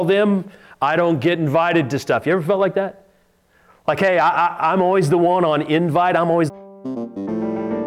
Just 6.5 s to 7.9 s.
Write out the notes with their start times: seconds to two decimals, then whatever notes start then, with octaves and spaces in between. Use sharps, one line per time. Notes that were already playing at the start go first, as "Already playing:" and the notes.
Already playing: G3
6.84 C3
6.96 A#2
7.16 G2
7.27 A2 F3 A3
7.42 G3
7.56 G3
7.71 A#3 D4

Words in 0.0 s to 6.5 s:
them, I don't get invited to stuff. You ever felt like that? Like, hey, I, am always the one on invite. I'm always